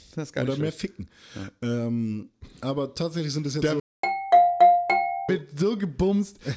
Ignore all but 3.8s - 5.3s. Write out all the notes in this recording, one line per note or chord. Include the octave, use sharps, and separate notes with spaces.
G5
F5
F5
G5